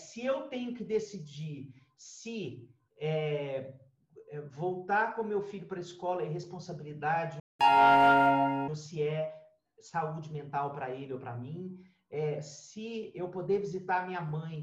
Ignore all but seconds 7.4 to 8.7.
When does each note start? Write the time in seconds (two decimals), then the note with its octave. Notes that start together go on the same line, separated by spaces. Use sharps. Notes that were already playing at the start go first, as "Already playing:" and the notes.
7.61 C#3 F5 G#5 A#5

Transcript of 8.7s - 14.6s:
ou se é saúde mental para ele ou para mim. É, se eu poder visitar minha mãe